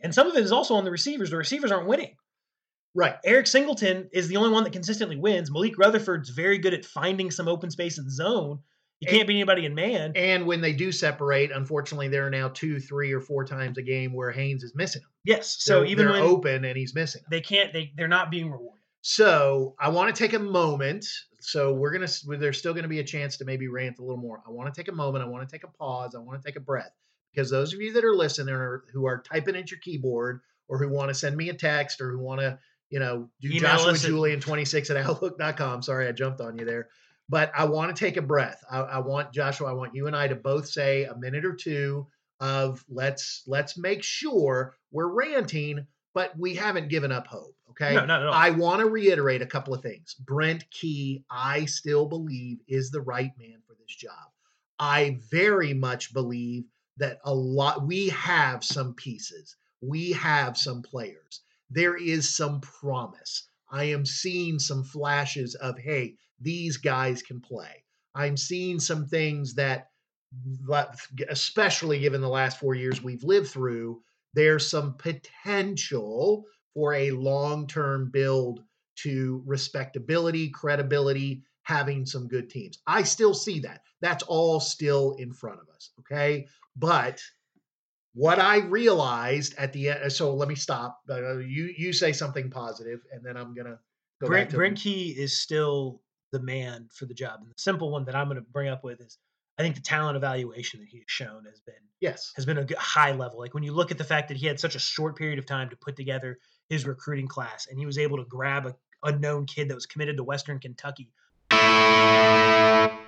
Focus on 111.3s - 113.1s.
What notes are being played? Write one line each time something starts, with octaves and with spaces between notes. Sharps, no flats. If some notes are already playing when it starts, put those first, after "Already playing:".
A3 E4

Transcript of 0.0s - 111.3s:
And some of it is also on the receivers. The receivers aren't winning. Right. Eric Singleton is the only one that consistently wins. Malik Rutherford's very good at finding some open space in the zone. You can't beat anybody in man. And when they do separate, unfortunately, there are now two, three, or four times a game where Haynes is missing them. yes. So They're- even they're open and he's missing them. they can't, they they're not being rewarded. So I want to take a moment. So we're gonna. There's still going to be a chance to maybe rant a little more. I want to take a moment. I want to take a pause. I want to take a breath because those of you that are listening or who are typing at your keyboard or who want to send me a text or who want to, you know, do Email Joshua Julian 26 at outlook.com. Sorry, I jumped on you there. But I want to take a breath. I, I want Joshua. I want you and I to both say a minute or two of let's let's make sure we're ranting, but we haven't given up hope. Okay. No, at all. I want to reiterate a couple of things. Brent Key, I still believe, is the right man for this job. I very much believe that a lot, we have some pieces, we have some players. There is some promise. I am seeing some flashes of, hey, these guys can play. I'm seeing some things that, especially given the last four years we've lived through, there's some potential for a long term build to respectability, credibility, having some good teams. I still see that. That's all still in front of us. Okay. But what I realized at the end, so let me stop. Uh, you you say something positive, and then I'm gonna go Brent, back to Brent Key is still the man for the job. And the simple one that I'm going to bring up with is I think the talent evaluation that he has shown has been yes, has been a high level. Like when you look at the fact that he had such a short period of time to put together his recruiting class, and he was able to grab a unknown kid that was committed to Western Kentucky,